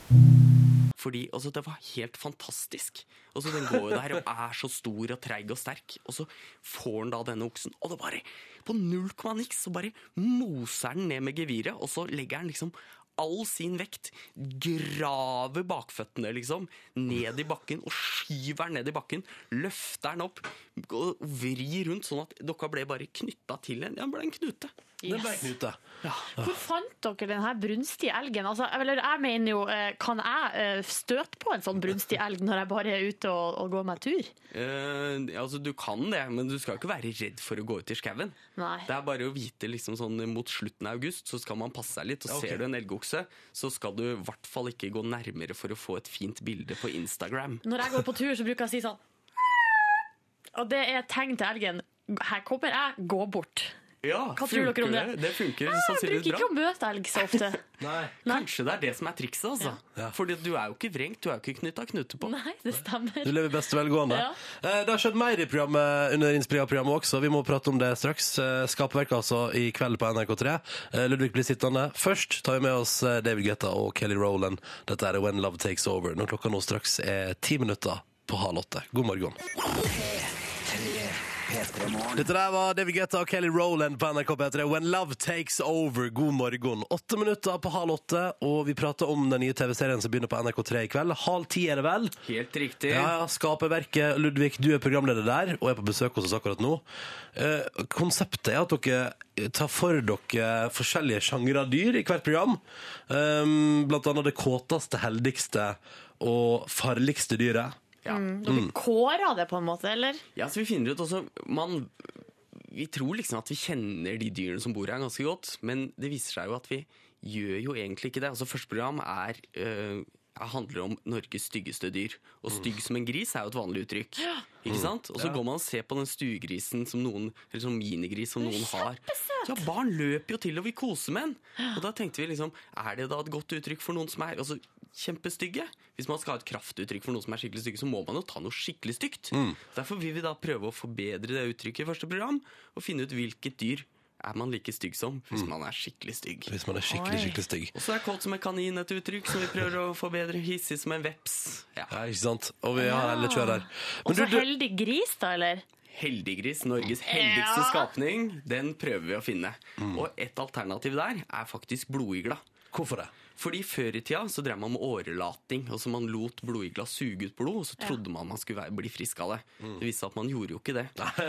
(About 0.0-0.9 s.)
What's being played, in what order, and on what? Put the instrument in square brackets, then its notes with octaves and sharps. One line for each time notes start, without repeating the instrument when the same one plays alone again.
[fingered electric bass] B2 D#3